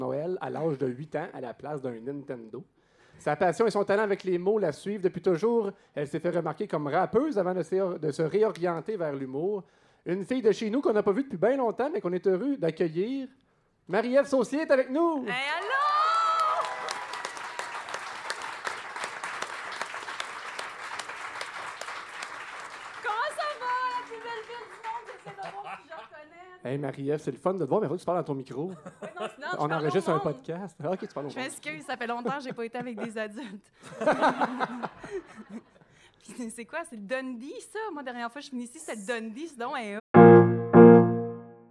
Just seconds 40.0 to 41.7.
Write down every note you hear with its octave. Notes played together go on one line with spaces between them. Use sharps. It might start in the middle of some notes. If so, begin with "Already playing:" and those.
A#2 F3 A#3
A#2 F3 A#3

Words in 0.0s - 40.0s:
Noël à l'âge de 8 ans à la place d'un Nintendo. Sa passion et son talent avec les mots la suivent depuis toujours. Elle s'est fait remarquer comme rappeuse avant de se, réorienter vers l'humour. Une fille de chez nous qu'on n'a pas vue depuis bien longtemps, mais qu'on est heureux d'accueillir. Marie-Ève Saucier est avec nous! Hey, allô? Comment ça va, la plus belle ville du monde? Je reconnais. Hey Marie-Ève, c'est le fun de te voir, mais faut que tu parles dans ton micro. Non, sinon, je On parle enregistre un monde. podcast. Ah, ok, tu parles au Je monde. m'excuse, ça fait longtemps que j'ai pas été avec des adultes. Puis c'est quoi? C'est le Dundee, ça? Moi, la dernière fois que je suis venue ici, c'était le Dundee, c'est donc un